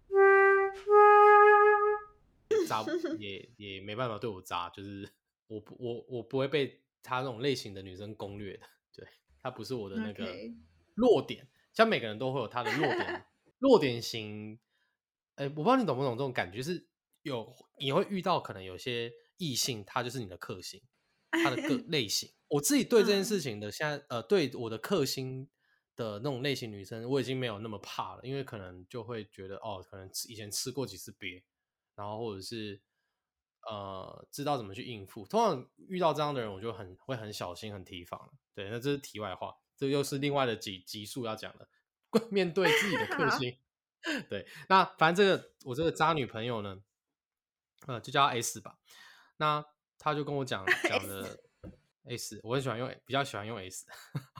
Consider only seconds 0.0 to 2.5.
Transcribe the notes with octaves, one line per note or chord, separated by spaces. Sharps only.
G4
G#4